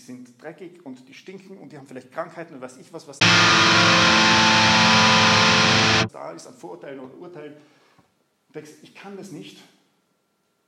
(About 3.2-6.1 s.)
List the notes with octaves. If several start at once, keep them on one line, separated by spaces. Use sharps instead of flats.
A2 F3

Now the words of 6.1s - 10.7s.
da ist an Vorurteilen oder Urteilen. Du denkst, ich kann das nicht.